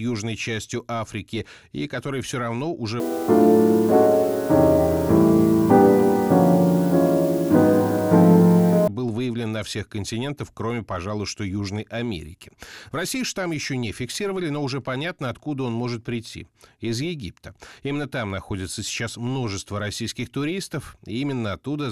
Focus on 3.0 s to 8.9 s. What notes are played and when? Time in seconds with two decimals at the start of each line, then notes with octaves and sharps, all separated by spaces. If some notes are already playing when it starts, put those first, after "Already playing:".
Already playing: G#3 B3 E4 G4
3.28 A2 F#3 A3 D4 F4
3.89 G#3 C#4 F#4 A4 C#5
4.49 E2 C3 D#3 G#3 C#4
5.09 A2 E3 G3
5.69 A#2 G3 B3 D4 G4
6.30 D3 F3 A#3 C#4 F#4
6.90 E3 G#3 C#4 F4
7.50 G#2 D#3 F#3 B3
8.11 G#2 F3 A3 C4
8.72 G#3